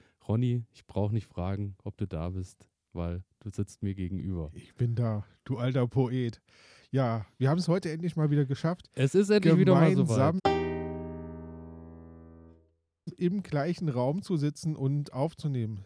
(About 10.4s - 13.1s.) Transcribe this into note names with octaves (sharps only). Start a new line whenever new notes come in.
E2 D#4 G4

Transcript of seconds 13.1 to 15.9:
soweit. im gleichen Raum zu sitzen und aufzunehmen.